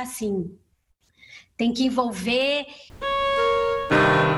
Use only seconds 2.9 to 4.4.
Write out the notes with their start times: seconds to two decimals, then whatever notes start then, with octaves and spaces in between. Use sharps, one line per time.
3.02 C#5
3.37 A#4
3.91 G2 C3 D#3 C4 D#4